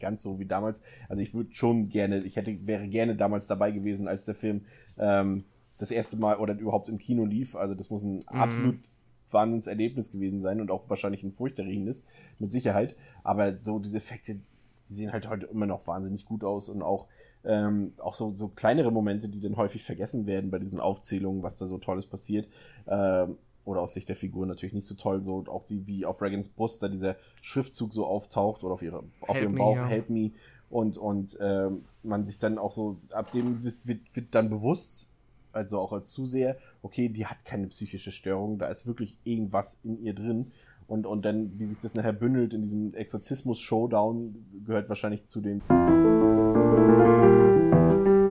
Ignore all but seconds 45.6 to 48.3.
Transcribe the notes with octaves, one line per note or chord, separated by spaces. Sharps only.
F2 F4
E3 E4
A3
A2
A3
A#2 D4
A3
E4
A#2
F4
A#2
F4
G3 G4
G3
E3
E2
G3
G3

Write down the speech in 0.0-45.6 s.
ganz so wie damals. Also ich würde schon gerne, ich hätte, wäre gerne damals dabei gewesen, als der Film ähm, das erste Mal oder überhaupt im Kino lief. Also das muss ein absolut Wahnsinnserlebnis gewesen sein und auch wahrscheinlich ein furchterregendes, mit Sicherheit. Aber so diese Effekte, die sehen halt heute immer noch wahnsinnig gut aus und auch, ähm, auch so, so kleinere Momente, die dann häufig vergessen werden bei diesen Aufzählungen, was da so Tolles passiert. Ähm, oder aus Sicht der Figur natürlich nicht so toll, so auch die, wie auf Regans Brust da dieser Schriftzug so auftaucht oder auf, ihre, auf Help ihrem me, Bauch, ja. Help Me, und, und ähm, man sich dann auch so, ab dem wird, wird, dann bewusst, also auch als Zuseher, okay, die hat keine psychische Störung, da ist wirklich irgendwas in ihr drin. Und, und dann, wie sich das nachher bündelt in diesem Exorzismus-Showdown, gehört wahrscheinlich zu den,